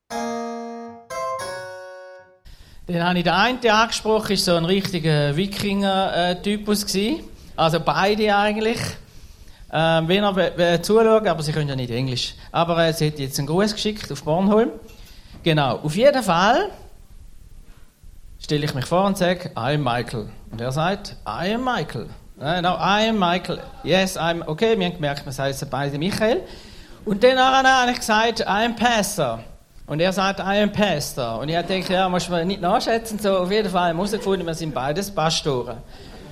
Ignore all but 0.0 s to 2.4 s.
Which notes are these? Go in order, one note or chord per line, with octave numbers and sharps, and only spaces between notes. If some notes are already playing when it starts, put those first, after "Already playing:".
A#3 D#5 G#5
C5 E5
F#4 C#5 A#5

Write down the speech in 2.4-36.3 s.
Dann habe ich den einen angesprochen, ist so ein richtiger Wikinger-Typus gewesen. Also beide eigentlich. Ähm, wenn er zuschaut, aber sie können ja nicht Englisch. Aber äh, sie hat jetzt einen Gruß geschickt auf Bornholm. Genau. Auf jeden Fall stelle ich mich vor und sage, I am Michael. Und er sagt, I am Michael. Uh, no, I am Michael. Yes, I'm, okay, wir haben gemerkt, wir heißen beide Michael. Und dann habe ich gesagt, I am Pastor. Und er sagt, I am Pastor. Und ich denke, ja, muss man nicht nachschätzen. So, auf jeden Fall herausgefunden, wir sind beides Pastoren.